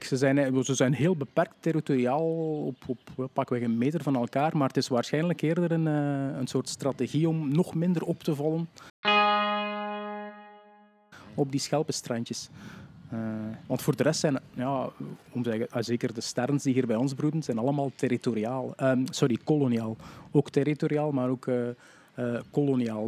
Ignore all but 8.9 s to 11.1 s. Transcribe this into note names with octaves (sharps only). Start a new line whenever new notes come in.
G#3 G#4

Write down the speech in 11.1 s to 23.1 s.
op die schelpenstrandjes. Uh, want voor de rest zijn, ja, om zeggen, uh, zeker de sterns die hier bij ons broeden, zijn allemaal territoriaal. Um, sorry, koloniaal. Ook territoriaal, maar ook uh, koloniaal.